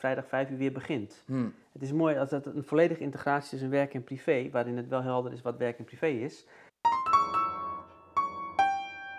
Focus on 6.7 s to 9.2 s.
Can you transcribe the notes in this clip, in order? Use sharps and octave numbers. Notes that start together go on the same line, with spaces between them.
A#5
C6
E6
C#6
E6
C#6
G5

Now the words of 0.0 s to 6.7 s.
vrijdag 5 uur weer begint. Hm, Het is mooi als dat een volledige integratie is tussen werk en privé, waarin het wel helder is wat werk en privé is.